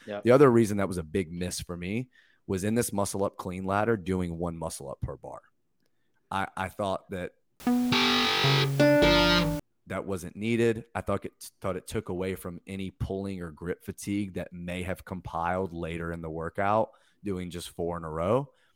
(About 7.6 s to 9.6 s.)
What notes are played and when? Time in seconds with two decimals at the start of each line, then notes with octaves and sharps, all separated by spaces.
7.67 B3
7.92 G4 A4
8.44 C#3
8.80 D4
9.02 G1 F3 A#4